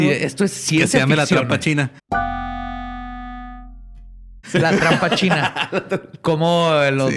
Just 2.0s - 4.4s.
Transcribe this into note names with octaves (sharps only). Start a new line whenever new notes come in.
F1 B3 F5 G5 D6 F#6